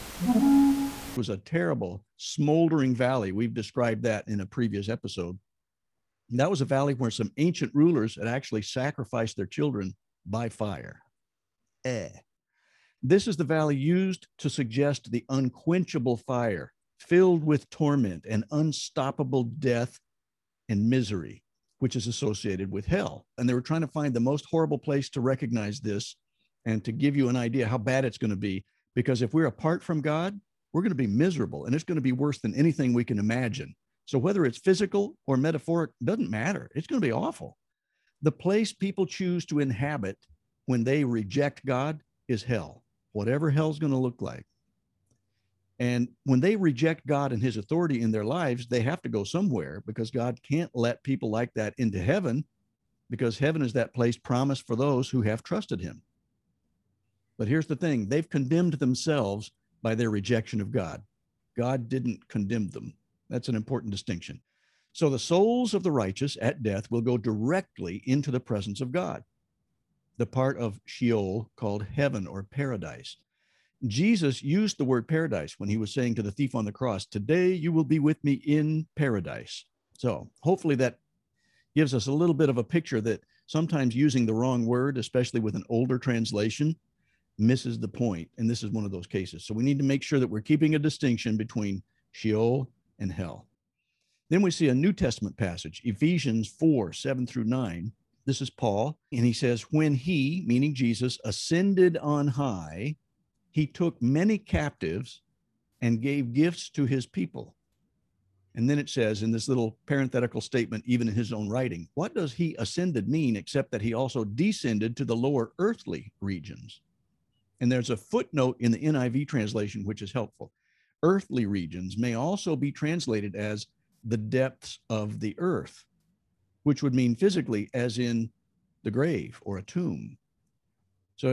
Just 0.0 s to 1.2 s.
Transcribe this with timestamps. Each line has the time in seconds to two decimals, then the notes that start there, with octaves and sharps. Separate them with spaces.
0.20 F3
0.26 B3
0.33 A3
0.40 C#4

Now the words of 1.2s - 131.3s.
was a terrible, smoldering valley. We've described that in a previous episode. And that was a valley where some ancient rulers had actually sacrificed their children by fire. Eh. This is the valley used to suggest the unquenchable fire filled with torment and unstoppable death and misery, which is associated with hell. And they were trying to find the most horrible place to recognize this and to give you an idea how bad it's going to be. Because if we're apart from God, we're going to be miserable and it's going to be worse than anything we can imagine. So whether it's physical or metaphoric doesn't matter. It's going to be awful. The place people choose to inhabit when they reject God is hell, whatever hell's going to look like. And when they reject God and his authority in their lives, they have to go somewhere because God can't let people like that into heaven because heaven is that place promised for those who have trusted him. But here's the thing they've condemned themselves by their rejection of God. God didn't condemn them. That's an important distinction. So the souls of the righteous at death will go directly into the presence of God, the part of Sheol called heaven or paradise. Jesus used the word paradise when he was saying to the thief on the cross, Today you will be with me in paradise. So hopefully that gives us a little bit of a picture that sometimes using the wrong word, especially with an older translation, misses the point. And this is one of those cases. So we need to make sure that we're keeping a distinction between Sheol and hell. Then we see a New Testament passage, Ephesians 4 7 through 9. This is Paul, and he says, When he, meaning Jesus, ascended on high, he took many captives and gave gifts to his people. And then it says in this little parenthetical statement, even in his own writing, what does he ascended mean except that he also descended to the lower earthly regions? And there's a footnote in the NIV translation, which is helpful. Earthly regions may also be translated as the depths of the earth, which would mean physically, as in the grave or a tomb. So